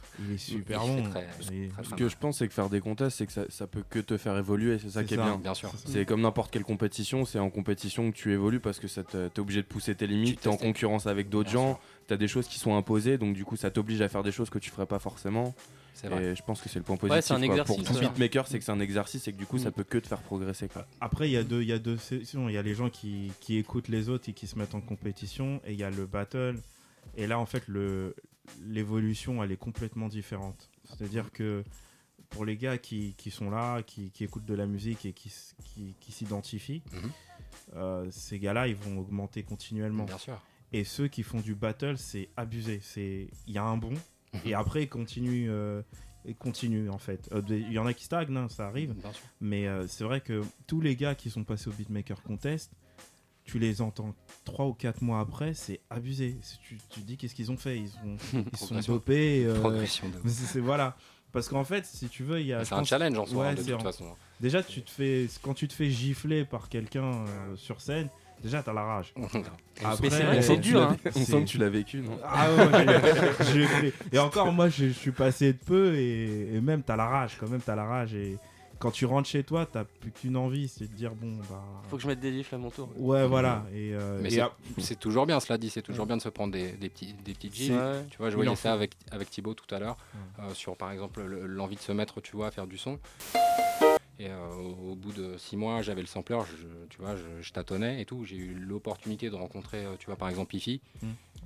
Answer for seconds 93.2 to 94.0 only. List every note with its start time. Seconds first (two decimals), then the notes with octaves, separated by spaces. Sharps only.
93.35 F5
93.58 F5
93.81 D#4 G4 A#4 D#5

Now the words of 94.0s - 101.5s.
Et euh, au, au bout de six mois, j'avais le sampler, je, tu vois, je, je tâtonnais et tout. J'ai eu l'opportunité de rencontrer, euh, tu vois, par exemple Ifi Mm.